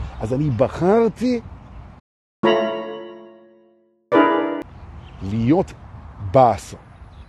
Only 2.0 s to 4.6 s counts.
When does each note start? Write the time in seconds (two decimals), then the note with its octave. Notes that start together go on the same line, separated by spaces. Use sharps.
2.43 A3 F4 C#5 A#5 B5
4.12 D4 E4 G#4 A#4 B4 D5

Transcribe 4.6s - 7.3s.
להיות באסה.